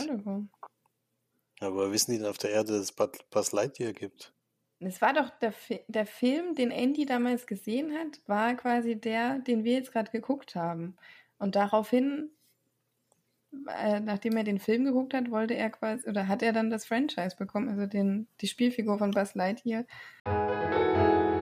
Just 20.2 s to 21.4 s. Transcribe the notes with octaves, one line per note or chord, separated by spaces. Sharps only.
G#2 G#4 B4
G#4 B4
E3
F#4 A4
G#2 E4 G#4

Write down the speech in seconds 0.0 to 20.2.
Zur Erde kommen? Aber wissen die denn auf der Erde, dass es Buzz Lightyear gibt? Es war doch der, der Film, den Andy damals gesehen hat, war quasi der, den wir jetzt gerade geguckt haben. Und daraufhin äh, nachdem er den Film geguckt hat, wollte er quasi, oder hat er dann das Franchise bekommen, also den, die Spielfigur von Buzz Lightyear,